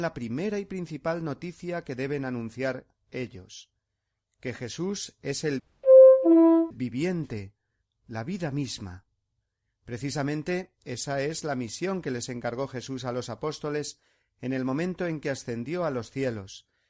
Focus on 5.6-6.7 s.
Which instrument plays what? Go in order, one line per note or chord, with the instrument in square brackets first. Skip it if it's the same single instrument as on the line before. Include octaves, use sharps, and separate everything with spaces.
[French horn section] C5
E4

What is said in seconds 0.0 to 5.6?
la primera y principal noticia que deben anunciar ellos, que Jesús es el